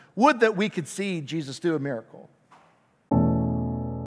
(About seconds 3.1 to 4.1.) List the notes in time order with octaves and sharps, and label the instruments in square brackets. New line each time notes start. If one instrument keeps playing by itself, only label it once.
[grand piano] E2 B2 A3 C#4 A4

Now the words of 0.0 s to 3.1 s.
Would that we could see Jesus do a miracle.